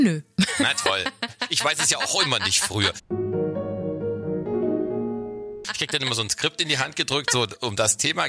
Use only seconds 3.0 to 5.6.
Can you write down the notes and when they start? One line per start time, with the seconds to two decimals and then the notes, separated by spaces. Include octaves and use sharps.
3.10 G#2 F#4
3.32 D#3 F#3 A#4
3.55 G#2 C#5
3.77 D#3 F#3
4.00 G#2 A#4
4.23 D#3 F#3
4.45 A#2 G#4
4.54 F#4
4.62 D#4
4.67 G#3 F#4
4.90 A#2 G#4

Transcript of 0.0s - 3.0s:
Nö. Na toll. Ich weiß es ja auch immer nicht früher.